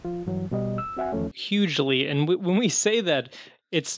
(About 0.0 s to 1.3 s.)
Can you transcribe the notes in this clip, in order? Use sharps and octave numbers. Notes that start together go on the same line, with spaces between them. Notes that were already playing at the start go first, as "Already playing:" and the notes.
F3 F4
G2 E3 F#3
B2 G3 D#5
E6
C4 F#4 E5 F#5 G#5
E2 D#3 F3 A3 C#4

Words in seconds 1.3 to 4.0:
hugely, and w- when we say that, it's